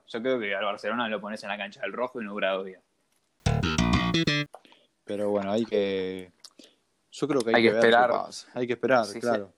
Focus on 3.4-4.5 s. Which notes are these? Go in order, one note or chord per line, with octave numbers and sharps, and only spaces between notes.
D1
D#2
A#1
A#1
E3
D3